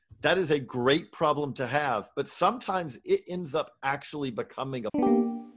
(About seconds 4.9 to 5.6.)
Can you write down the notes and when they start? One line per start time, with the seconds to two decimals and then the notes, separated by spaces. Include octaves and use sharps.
4.94 D4
4.98 B3
5.02 G4
5.07 A#3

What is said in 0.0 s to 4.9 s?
that is a great problem to have, but sometimes it ends up actually becoming a